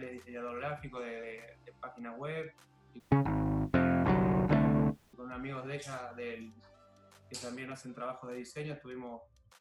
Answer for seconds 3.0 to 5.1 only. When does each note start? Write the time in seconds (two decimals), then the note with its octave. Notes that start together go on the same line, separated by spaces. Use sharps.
3.12 C#3 C#4
3.25 G#1
3.74 F2 C3
4.05 G1 C2 B2 F#3
4.49 C2 D3 F#3 A3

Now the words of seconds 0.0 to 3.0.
es diseñador gráfico de páginas web y